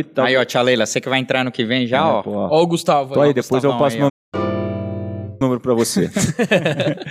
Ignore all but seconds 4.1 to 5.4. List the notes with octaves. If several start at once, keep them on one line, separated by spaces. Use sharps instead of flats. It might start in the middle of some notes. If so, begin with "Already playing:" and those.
G2 A#2 D#3 G3 E4 F4 G#4 C5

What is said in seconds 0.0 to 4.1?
Tá... Aí, ó, tia Leila, você que vai entrar no que vem já, é, ó. Ó o Gustavo. Então aí, depois eu passo aí, meu ó.